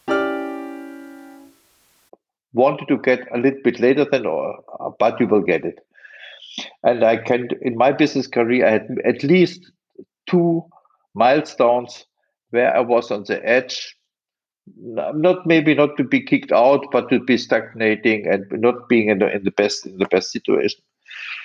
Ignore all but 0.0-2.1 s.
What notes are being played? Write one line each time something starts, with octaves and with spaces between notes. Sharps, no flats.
C#4 E4 G4 D5 F6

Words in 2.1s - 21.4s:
wanted to get a little bit later than, or, uh, but you will get it. And I can, in my business career, I had at least two milestones where I was on the edge, not maybe not to be kicked out, but to be stagnating and not being in the, in the best in the best situation.